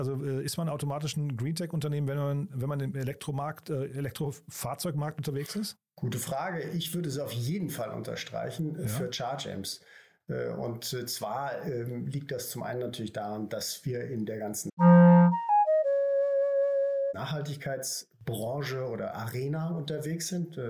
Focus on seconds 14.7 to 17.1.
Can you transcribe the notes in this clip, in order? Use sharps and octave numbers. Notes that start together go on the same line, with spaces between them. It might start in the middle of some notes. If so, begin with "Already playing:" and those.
F3 A#5
A#5
G#5
D#5
C#5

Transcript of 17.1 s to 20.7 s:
Nachhaltigkeitsbranche oder Arena unterwegs sind.